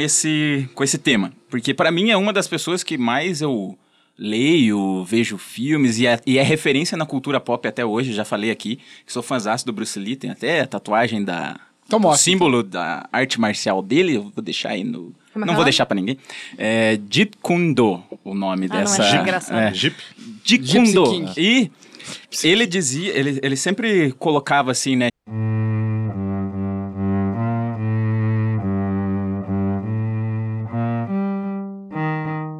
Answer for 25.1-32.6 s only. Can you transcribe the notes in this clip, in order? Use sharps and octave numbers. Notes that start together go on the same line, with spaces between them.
A2
G2
G2
G2
A#2
A2
G2
G2
A2
A#2
G3
D#3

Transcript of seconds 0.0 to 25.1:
esse, com esse tema. Porque pra mim é uma das pessoas que mais eu leio, vejo filmes e é, e é referência na cultura pop até hoje. Já falei aqui que sou fãzaço do Bruce Lee, tem até a tatuagem da. Então mostra, símbolo da arte marcial dele, eu vou deixar aí no. Como é não é vou o deixar pra ninguém. É Jeet Kune Do, o nome Ah, não, dessa. achei engraçado. é, Jeep. Jeet Kune Do. E ele dizia, ele, ele sempre colocava assim, né?